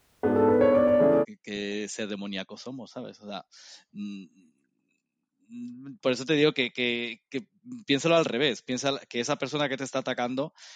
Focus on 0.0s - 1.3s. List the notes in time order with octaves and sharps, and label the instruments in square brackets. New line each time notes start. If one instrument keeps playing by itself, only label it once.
[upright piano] G#2 G#3 B3 D4 F#4
[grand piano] A4
B4
C#5
D5
D5
[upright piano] C#3 E3 A3 C#4 G#4